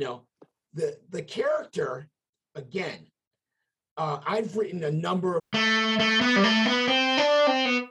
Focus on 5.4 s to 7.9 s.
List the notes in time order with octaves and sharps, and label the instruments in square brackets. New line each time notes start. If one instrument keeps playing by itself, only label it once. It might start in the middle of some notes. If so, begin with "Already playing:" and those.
[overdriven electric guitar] A3
A3
B3
G3
A3
B3
C4
D4
C4
B3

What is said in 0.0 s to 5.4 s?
know, the the character again. Uh, I've written a number